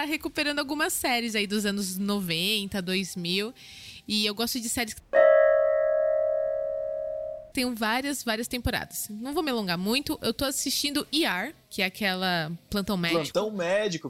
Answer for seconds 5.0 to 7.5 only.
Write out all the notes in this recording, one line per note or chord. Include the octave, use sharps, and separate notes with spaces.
C#5 D#5 E5